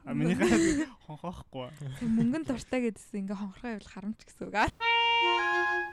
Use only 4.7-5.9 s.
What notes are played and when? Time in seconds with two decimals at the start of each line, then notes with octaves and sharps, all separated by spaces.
4.81 A#4
5.21 F4
5.38 G#5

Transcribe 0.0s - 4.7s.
А минийхээ хонхоохгүй. Тэг мөнгөн дуртай гэдсэн ингээ хонхорхой бол харамж гэсэн үг аа.